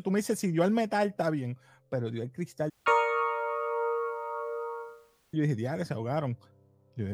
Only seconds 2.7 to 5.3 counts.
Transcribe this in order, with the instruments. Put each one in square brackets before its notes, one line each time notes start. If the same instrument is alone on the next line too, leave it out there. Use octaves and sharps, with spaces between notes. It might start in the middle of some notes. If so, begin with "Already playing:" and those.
[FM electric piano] A#4 D5 A#5 C#6 D#6 F6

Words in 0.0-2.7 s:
tú me dices, si dio el metal, está bien. Pero dio el cristal,